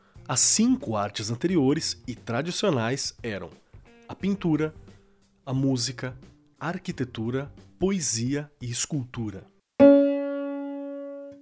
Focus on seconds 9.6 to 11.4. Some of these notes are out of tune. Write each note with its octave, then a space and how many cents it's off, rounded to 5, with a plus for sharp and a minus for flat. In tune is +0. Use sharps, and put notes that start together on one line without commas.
C#4 +25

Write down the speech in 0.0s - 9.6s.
As cinco artes anteriores e tradicionais eram a pintura, a música, a arquitetura, poesia e escultura.